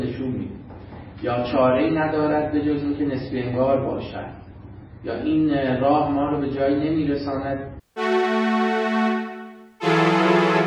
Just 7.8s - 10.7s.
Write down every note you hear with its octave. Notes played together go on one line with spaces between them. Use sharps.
A3 F#4
E3 F#3 E4 F4 G#4 A4